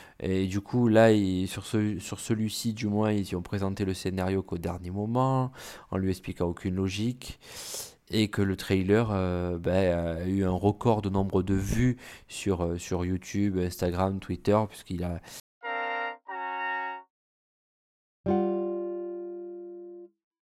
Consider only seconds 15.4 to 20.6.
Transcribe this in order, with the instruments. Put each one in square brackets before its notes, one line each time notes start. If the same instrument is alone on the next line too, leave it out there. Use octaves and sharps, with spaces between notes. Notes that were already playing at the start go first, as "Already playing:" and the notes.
[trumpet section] C4 D4 A#4 F5 A#5
C#4 F#4 A#5
[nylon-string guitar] G3 F4 F#5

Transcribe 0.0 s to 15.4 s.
Et du coup, là, il- sur, ce, sur celui-ci, du moins, ils y ont présenté le scénario qu'au dernier moment, en lui expliquant aucune logique. Et que le trailer euh, ben, a eu un record de nombre de vues sur, euh, sur YouTube, Instagram, Twitter, puisqu'il a,